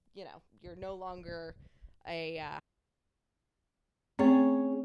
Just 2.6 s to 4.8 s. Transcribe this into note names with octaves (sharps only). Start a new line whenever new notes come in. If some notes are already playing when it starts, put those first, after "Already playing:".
A3 C4 C#4 G#4 C#5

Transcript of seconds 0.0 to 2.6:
You know, you're no longer a uh,